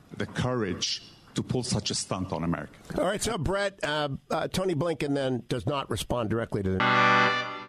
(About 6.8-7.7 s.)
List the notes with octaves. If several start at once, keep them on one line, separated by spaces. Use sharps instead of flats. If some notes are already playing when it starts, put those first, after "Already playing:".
Already playing: B2 G3 D4
D5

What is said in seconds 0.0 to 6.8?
the courage to pull such a stunt on America. All right, so Bret, uh, uh, Tony Blinken then does not respond directly to the